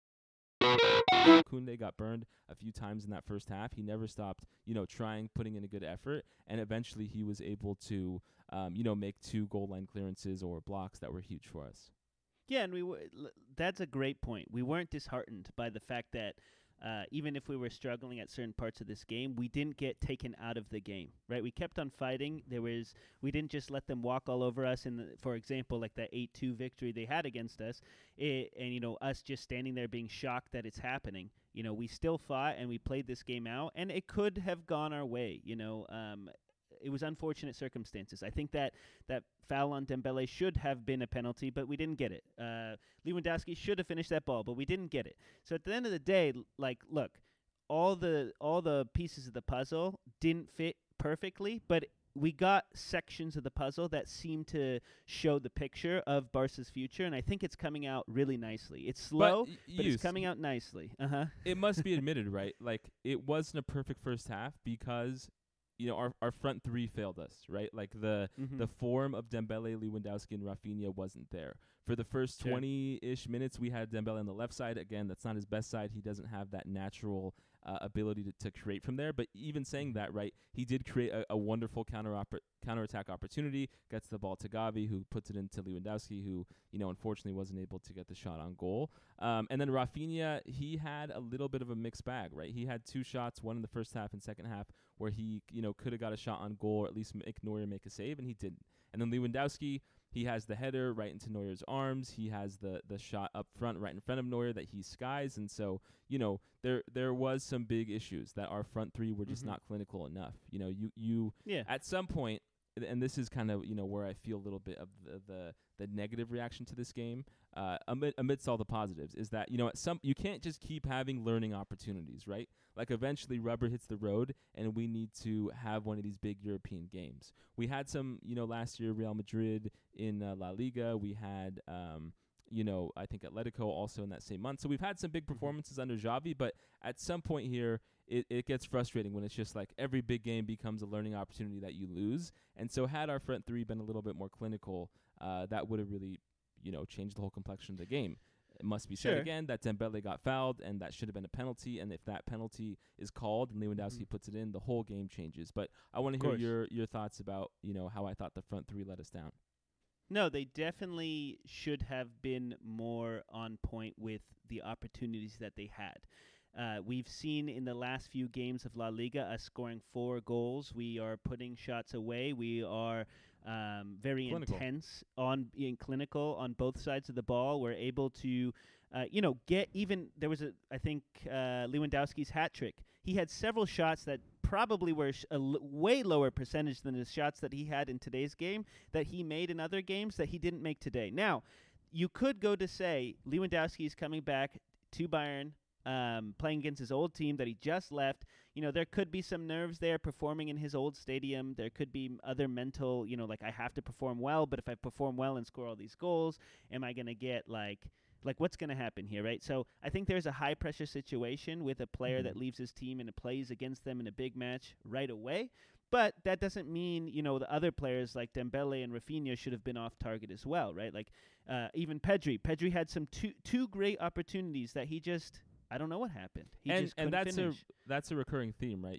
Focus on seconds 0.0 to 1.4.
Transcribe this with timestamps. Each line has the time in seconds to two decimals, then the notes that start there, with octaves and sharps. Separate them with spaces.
0.62 F#4 B4
0.79 A#4 C5
1.08 F4 F#5
1.24 D#4 E4 B4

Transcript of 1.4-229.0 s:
Koundé got burned a few times in that first half, he never stopped, you know, trying, putting in a good effort, and eventually he was able to, um, you know, make two goal line clearances or blocks that were huge for us. Yeah, and we were. That's a great point. We weren't disheartened by the fact that uh, even if we were struggling at certain parts of this game, we didn't get taken out of the game. Right? We kept on fighting. There was. We didn't just let them walk all over us. In the, for example, like that eight-two victory they had against us, it, and you know us just standing there being shocked that it's happening. You know, we still fought and we played this game out, and it could have gone our way. You know. Um, it was unfortunate circumstances. I think that that foul on Dembele should have been a penalty, but we didn't get it. Uh, Lewandowski should have finished that ball, but we didn't get it. So at the end of the day, like, look, all the all the pieces of the puzzle didn't fit perfectly, but we got sections of the puzzle that seem to show the picture of Barca's future, and I think it's coming out really nicely. It's slow, y- but, it's coming out nicely. Uh huh. it must be admitted, right? Like it wasn't a perfect first half because you know our our front three failed us, right? Like the Mm-hmm. the form of Dembele, Lewandowski, and Rafinha wasn't there. For the first 20-ish minutes, we had Dembele on the left side. Again, that's not his best side. He doesn't have that natural uh, ability to, to create from there. But even saying that, right, he did create a, a wonderful counter oper- counterattack opportunity, gets the ball to Gavi, who puts it into Lewandowski, who you know unfortunately wasn't able to get the shot on goal. Um, and then Rafinha, he had a little bit of a mixed bag, right? He had two shots, one in the first half and second half, where he you know could have got a shot on goal or at least make Neuer make a save, and he didn't. And then Lewandowski, he has the header right into Neuer's arms. He has the the shot up front right in front of Neuer that he skies, and so you know there there was some big issues that our front three were just Mhm. not clinical enough. You know, you you Yeah. at some point, and this is kind of you know where I feel a little bit of the the, the negative reaction to this game, uh, amid, amidst all the positives, is that you know at some you can't just keep having learning opportunities, right? Like eventually rubber hits the road, and we need to have one of these big European games. We had some, you know, last year Real Madrid in uh, La Liga. We had. Um, you know, I think Atletico also in that same month. So we've had some big performances under Xavi, but at some point here, it, it gets frustrating when it's just like every big game becomes a learning opportunity that you lose. And so had our front three been a little bit more clinical, uh, that would have really, you know, changed the whole complexion of the game. It must be said again that Dembele got fouled, and that should have been a penalty. And if that penalty is called and Lewandowski Mhm. puts it in, the whole game changes. But I want to hear course. your your thoughts about you know how I thought the front three let us down. No, they definitely should have been more on point with the opportunities that they had. Uh, we've seen in the last few games of La Liga us scoring four goals. We are putting shots away. We are um, very Clinical. intense on being clinical on both sides of the ball. We're able to, uh, you know, get even. There was a, I think, uh, Lewandowski's hat trick. He had several shots that probably were a l- way lower percentage than the shots that he had in today's game that he made in other games that he didn't make today. Now, you could go to say Lewandowski is coming back to Bayern, um, playing against his old team that he just left. You know, there could be some nerves there performing in his old stadium. There could be other mental, you know, like I have to perform well, but if I perform well and score all these goals, am I going to get like like what's going to happen here, right? So I think there's a high pressure situation with a player Mhm. that leaves his team and plays against them in a big match right away. But that doesn't mean you know the other players like Dembele and Rafinha should have been off target as well, right? Like uh, even Pedri. Pedri had some two two great opportunities that he just I don't know what happened. He and just and that's finish. a that's a recurring theme, right?